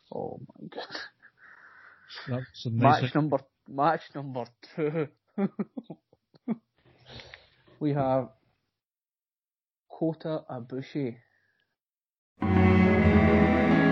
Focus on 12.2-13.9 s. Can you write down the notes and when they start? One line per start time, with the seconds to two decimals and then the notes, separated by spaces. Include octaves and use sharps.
12.41 F#2 A2 F#3
12.57 A2
12.70 A2
12.85 G#3
12.99 E2 E3 G#3
13.13 A2
13.28 G#3
13.42 A2
13.56 G#3
13.71 C#4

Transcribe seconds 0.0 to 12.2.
Oh my God! That's a Match number match number two. we have Kota Ibushi